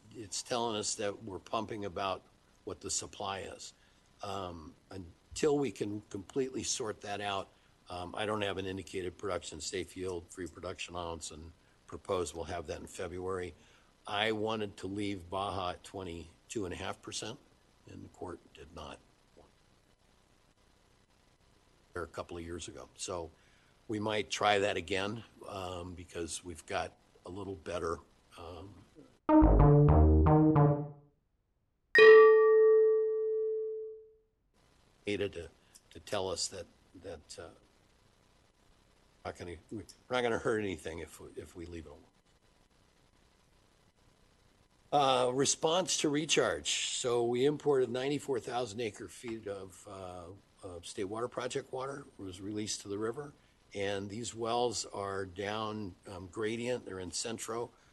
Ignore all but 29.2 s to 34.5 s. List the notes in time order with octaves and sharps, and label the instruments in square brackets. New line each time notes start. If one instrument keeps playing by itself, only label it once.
[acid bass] D#4
G#1
D3
D#2
D#3
D3
[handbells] A4 A#6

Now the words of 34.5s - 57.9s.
data to, to tell us that, that, uh, we're not gonna hurt anything if, we- if we leave it alone. Uh, response to recharge. So we imported 94,000 acre feet of, uh, of state water project water, It was released to the river. And these wells are down um, gradient, they're in Centro.